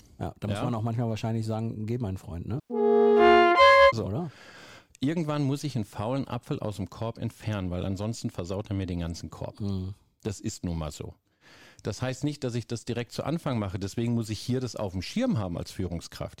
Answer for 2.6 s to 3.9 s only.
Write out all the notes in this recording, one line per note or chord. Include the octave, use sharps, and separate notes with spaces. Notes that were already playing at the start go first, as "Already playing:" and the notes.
A#3 G#4
F4
C#5 C6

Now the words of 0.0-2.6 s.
Ja, da muss Ja. man auch manchmal wahrscheinlich sagen, geh mein Freund, ne?